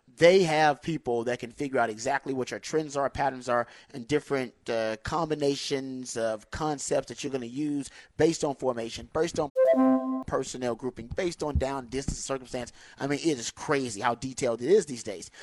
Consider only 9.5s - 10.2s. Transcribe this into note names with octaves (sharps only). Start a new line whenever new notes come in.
C5
E5
C4